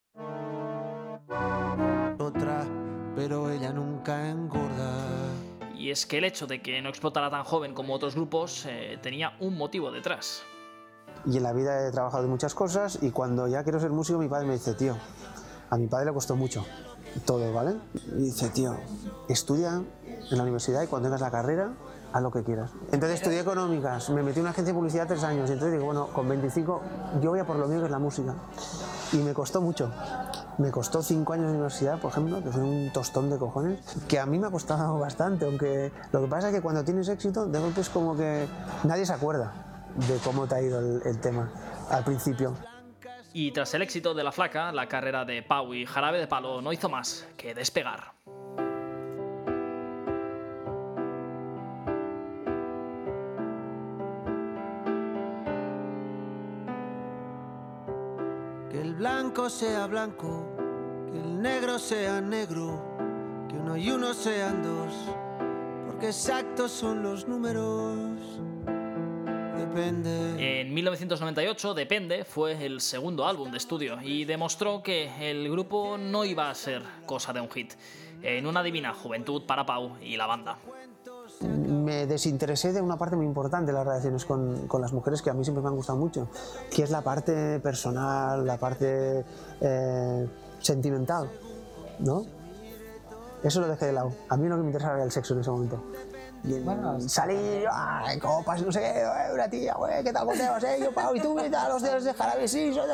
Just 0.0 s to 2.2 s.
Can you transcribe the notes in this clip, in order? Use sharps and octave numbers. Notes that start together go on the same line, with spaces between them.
D3 D#3 A3
B1 F#2 D4 F#4 B4
B2 C#4 D#4 F4